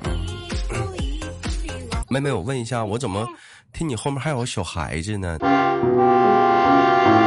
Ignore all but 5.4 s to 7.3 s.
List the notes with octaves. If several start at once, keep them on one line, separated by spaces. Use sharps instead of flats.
C#2 F4 G4
B2
F4 G4
G#3
C#2
A2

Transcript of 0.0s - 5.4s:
妹妹，我问一下，我怎么听你后面还有小孩子呢？